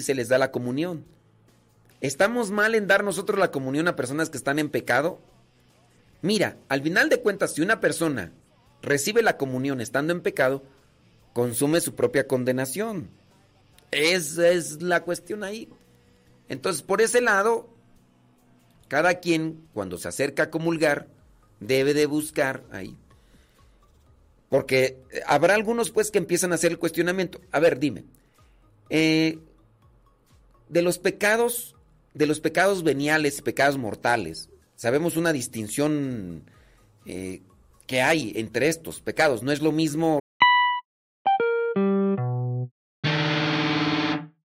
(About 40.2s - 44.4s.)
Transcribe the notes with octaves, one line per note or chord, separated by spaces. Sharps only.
B5
G5
A#4
G3
B2
D#3 D4